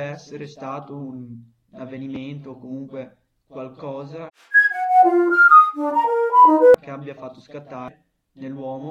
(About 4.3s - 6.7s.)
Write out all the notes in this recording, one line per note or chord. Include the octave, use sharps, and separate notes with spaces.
G#6
F#5
F#5
F4
F6
D#6
D4
A#5
A#4
B5
D#4
B4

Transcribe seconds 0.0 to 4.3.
essere stato un avvenimento o comunque qualcosa